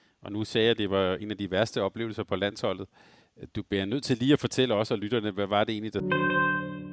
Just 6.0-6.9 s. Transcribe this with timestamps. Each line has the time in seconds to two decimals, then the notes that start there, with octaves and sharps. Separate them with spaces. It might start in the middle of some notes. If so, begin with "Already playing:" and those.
Already playing: D3 F#3
6.12 D3 F#3 C5
6.30 C5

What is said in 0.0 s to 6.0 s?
Og nu sagde jeg, at det var en af de værste oplevelser på landsholdet. Du bliver nødt til lige at fortælle os og lytterne, hvad var det egentlig, der